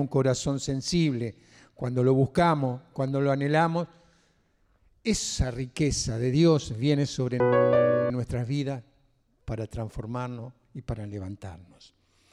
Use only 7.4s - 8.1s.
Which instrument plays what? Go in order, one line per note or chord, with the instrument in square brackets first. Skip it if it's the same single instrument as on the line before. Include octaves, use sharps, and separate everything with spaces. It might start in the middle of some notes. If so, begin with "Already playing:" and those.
Already playing: [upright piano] B2 B4
C#5
D5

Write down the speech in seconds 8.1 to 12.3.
nuestras vidas para transformarnos y para levantarnos.